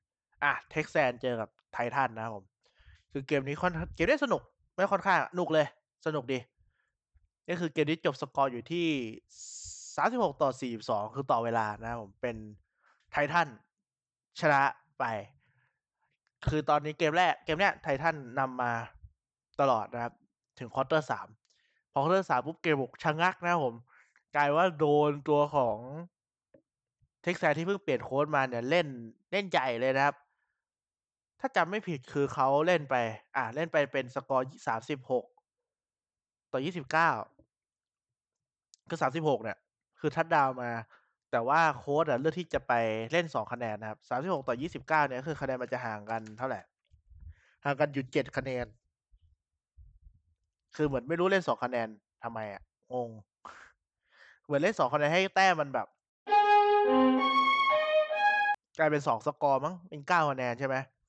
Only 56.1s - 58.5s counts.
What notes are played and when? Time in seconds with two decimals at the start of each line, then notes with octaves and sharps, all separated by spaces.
56.29 G#4
56.86 C4
57.21 C#6
57.74 D#5
58.13 G#5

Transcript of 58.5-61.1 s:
กลายเป็นสองสกอร์มั้งเป็นเก้าคะแนนใช่ไหม